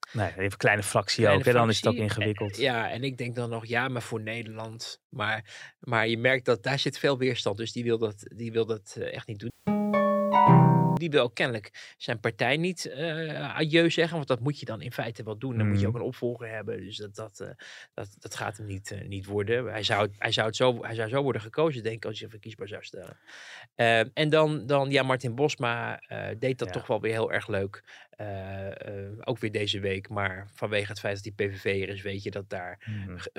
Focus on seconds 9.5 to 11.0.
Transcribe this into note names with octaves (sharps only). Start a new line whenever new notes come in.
G#3
D5 C#6
F#5 A#5 B5
C3 E3 F#3 G3 C4 G4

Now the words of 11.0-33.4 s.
Die wil ook kennelijk zijn partij niet eh adieu zeggen. Want dat moet je dan in feite wel doen. Dan moet je ook Mhm. een opvolger hebben. Dus dat, dat, eh, dat, dat gaat hem niet, niet worden. Hij zou, hij, zou het zo, hij zou zo worden gekozen, denk ik, als je verkiesbaar zou stellen. Eh, en dan, dan, ja, Martin Bosma deed dat Ja. toch wel weer heel erg leuk. Eh, eh, ook weer deze week. Maar vanwege het feit dat die PVV'er is, weet je dat daar Mhm.